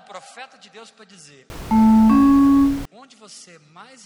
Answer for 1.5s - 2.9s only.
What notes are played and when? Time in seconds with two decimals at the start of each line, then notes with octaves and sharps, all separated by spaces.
1.71 A3
2.10 C#4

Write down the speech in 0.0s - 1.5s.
profeta de Deus para dizer: